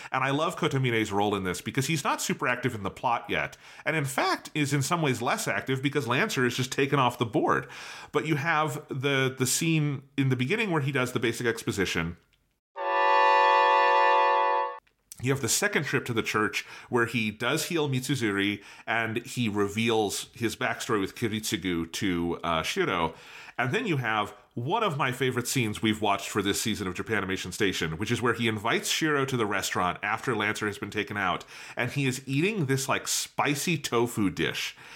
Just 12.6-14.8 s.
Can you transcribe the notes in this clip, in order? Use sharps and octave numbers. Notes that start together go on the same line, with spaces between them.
F4 G4 B4 C#5 A5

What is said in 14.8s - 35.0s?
you have the second trip to the church where he does heal Mitsuzuri and he reveals his backstory with Kiritsugu to uh, Shiro. And then you have one of my favorite scenes we've watched for this season of Japanimation Station, which is where he invites Shiro to the restaurant after Lancer has been taken out, and he is eating this like spicy tofu dish.